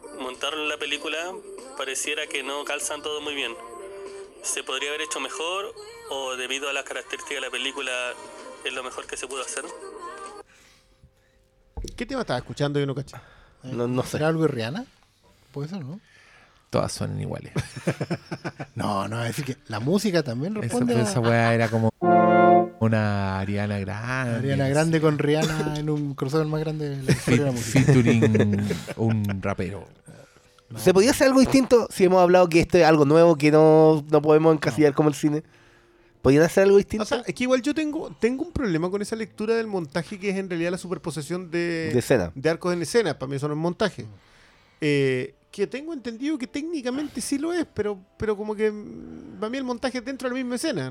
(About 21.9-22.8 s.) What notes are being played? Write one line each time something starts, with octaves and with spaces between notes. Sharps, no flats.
A2 F3 F4 C#5 F5